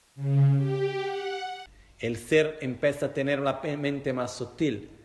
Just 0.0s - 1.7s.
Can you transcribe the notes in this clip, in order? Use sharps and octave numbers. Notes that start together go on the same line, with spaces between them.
C#3
G4
F#5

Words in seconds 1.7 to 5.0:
El ser empieza a tener la mente más sutil,